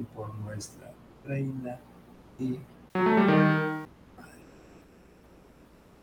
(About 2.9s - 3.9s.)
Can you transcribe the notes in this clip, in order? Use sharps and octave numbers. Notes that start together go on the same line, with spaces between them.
F#3
A3
G3
D#3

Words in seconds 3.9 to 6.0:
madre.